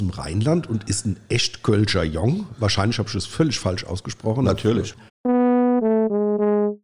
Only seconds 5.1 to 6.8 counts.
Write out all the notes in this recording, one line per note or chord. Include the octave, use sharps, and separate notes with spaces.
B3
A3
G#3
G#3